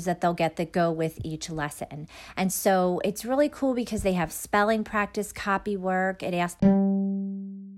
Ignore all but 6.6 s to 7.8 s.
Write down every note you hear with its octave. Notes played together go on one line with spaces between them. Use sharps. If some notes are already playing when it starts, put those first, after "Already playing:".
G3